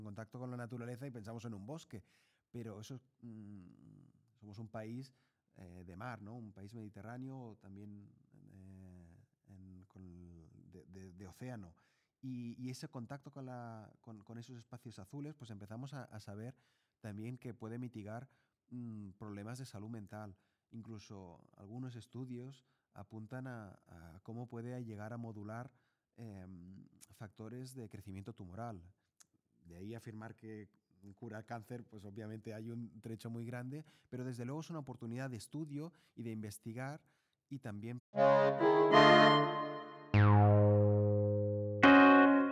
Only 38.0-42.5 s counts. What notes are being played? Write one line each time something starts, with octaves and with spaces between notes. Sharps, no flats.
C#3 G#3
D#3 E4 G#4
D3 A3 F4 D#5 C6
G#2
C#4 F#4 C5 D#5